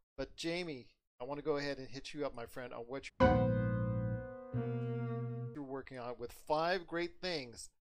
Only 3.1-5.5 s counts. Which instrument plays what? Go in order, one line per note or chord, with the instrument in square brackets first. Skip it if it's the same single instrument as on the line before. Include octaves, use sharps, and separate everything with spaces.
[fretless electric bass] A#1 G#2 [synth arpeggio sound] D#2 F#5 B5 [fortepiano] B3 C5
[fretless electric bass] B2 [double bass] A#3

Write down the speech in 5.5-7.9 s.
you're working on with five great things